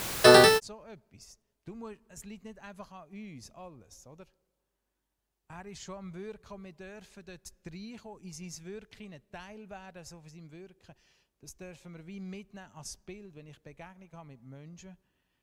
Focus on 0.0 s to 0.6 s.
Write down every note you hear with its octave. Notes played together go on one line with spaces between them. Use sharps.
B2 A4
G4
A4